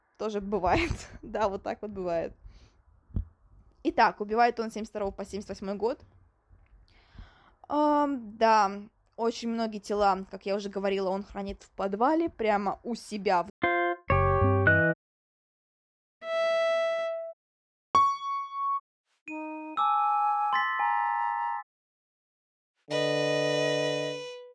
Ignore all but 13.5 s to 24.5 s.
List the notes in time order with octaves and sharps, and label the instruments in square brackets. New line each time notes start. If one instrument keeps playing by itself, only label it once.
[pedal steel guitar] F4 C5
[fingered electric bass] F#1 [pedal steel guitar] G4 C#5
[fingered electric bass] G2 C4
[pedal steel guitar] E3 D#5 F#6
[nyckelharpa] E5
[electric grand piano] C#6
[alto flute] D#4 [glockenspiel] D#7
[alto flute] G#5 [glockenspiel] A5 D6 E6
[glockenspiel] C6 A6 B6
[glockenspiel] G#5 [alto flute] A#5
[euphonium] D3 [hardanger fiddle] B4 [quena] D#5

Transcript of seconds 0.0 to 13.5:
тоже бывает. да, вот так вот бывает. Итак, убивает он 72 по 78 год. Um, да, очень многие тела, как я уже говорила, он хранит в подвале, прямо у себя в